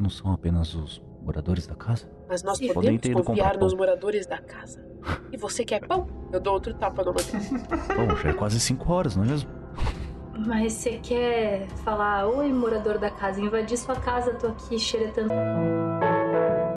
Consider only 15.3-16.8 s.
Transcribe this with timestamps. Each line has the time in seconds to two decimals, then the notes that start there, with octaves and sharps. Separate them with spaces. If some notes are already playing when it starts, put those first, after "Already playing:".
Already playing: A2 B4 E5
15.54 E3
16.01 E3 A4 C#5
16.33 B4 E5
16.49 B1